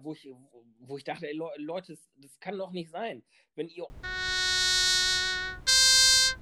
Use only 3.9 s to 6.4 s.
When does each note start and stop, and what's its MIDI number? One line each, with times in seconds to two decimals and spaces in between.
4.05 5.55 66
5.68 6.30 72